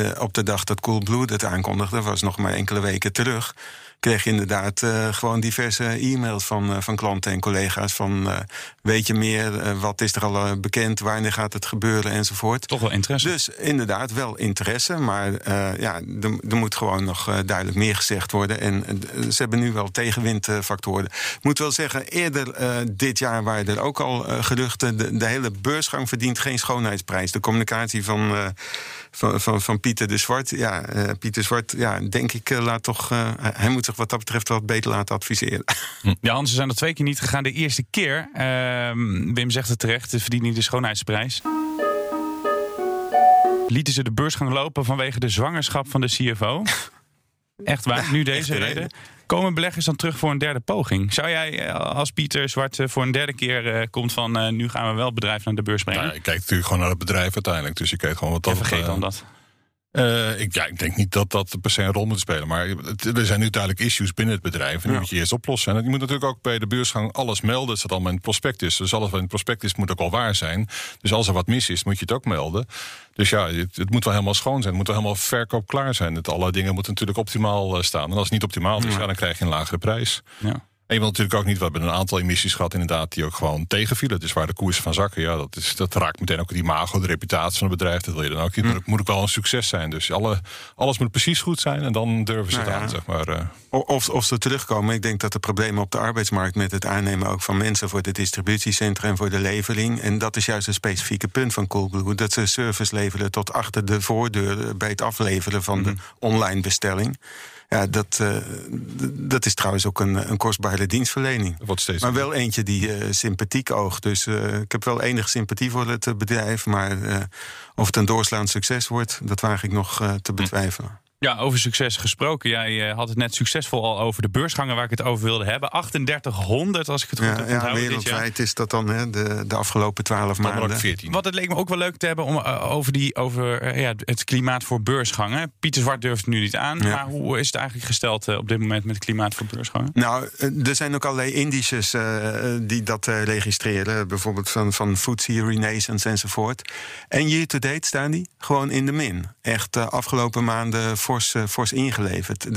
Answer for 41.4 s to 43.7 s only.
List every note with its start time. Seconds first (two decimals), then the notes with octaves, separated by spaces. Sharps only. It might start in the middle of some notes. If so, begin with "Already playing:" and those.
41.45 D#4
41.79 G#4 D5
42.12 D#4
42.44 G#4 D5
42.78 F#4
43.12 D5 F#5
43.44 F#4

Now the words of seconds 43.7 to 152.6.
Lieten ze de beurs gaan lopen vanwege de zwangerschap van de CFO. Echt waar, nu deze reden. Komen beleggers dan terug voor een derde poging? Zou jij eh, als Pieter Zwart eh, voor een derde keer uh, komt van uh, nu gaan we wel het bedrijf naar de beurs brengen? Nou, ik kijk natuurlijk gewoon naar het bedrijf uiteindelijk. Dus je kijkt gewoon wat dat. vergeet dan dat. Uh, ik, ja, ik denk niet dat dat per se een rol moet spelen. Maar er zijn nu duidelijk issues binnen het bedrijf. En die moet je eerst oplossen. En je moet natuurlijk ook bij de beursgang alles melden. Dat staat allemaal in het prospectus. Dus alles wat in het prospectus moet ook al waar zijn. Dus als er wat mis is, moet je het ook melden. Dus ja, het, het moet wel helemaal schoon zijn. Het moet wel helemaal verkoop klaar zijn. Het, alle dingen moeten natuurlijk optimaal eh, staan. En als het niet optimaal is, ja. dan krijg je een lagere prijs. Ja. En je wilt natuurlijk ook niet, we hebben een aantal emissies gehad inderdaad die ook gewoon tegenvielen. Dus waar de koersen van zakken, ja, dat, is, dat raakt meteen ook het imago, de reputatie van het bedrijf. Dat wil je dan ook. Het hm. moet ook wel een succes zijn. Dus alle, alles moet precies goed zijn en dan durven ze nou het aan, zeg maar. Uh. Of, of ze terugkomen. Ik denk dat de problemen op de arbeidsmarkt met het aannemen ook van mensen voor de distributiecentra en voor de levering. En dat is juist een specifieke punt van Coolblue. Dat ze service leveren tot achter de voordeur bij het afleveren van de hm. online bestelling. Ja, dat, uh, dat is trouwens ook een, een kostbare dienstverlening. Wat steeds maar wel eentje die uh, sympathiek oogt. Dus uh, ik heb wel enige sympathie voor het bedrijf. Maar of het een doorslaand succes wordt, dat waag ik nog te hm. betwijfelen. Ja, over succes gesproken. Jij uh, had het net succesvol al over de beursgangen waar ik het over wilde hebben. 3800 als ik het goed ja, heb Ja, wereldwijd is dat dan hè, de, de afgelopen 12 maanden. 14. Wat het leek me ook wel leuk te hebben om uh, over, die, over uh, ja, het klimaat voor beursgangen. Pieter Zwart durft nu niet aan. Maar hoe is het eigenlijk gesteld op dit moment met het klimaat voor beursgangen? Nou, er zijn ook allerlei indices die dat registreren. Bijvoorbeeld van, van FTSE, Renaissance enzovoort. En year to date staan die gewoon in de min. Echt afgelopen maanden voor fors, uh, fors ingeleverd.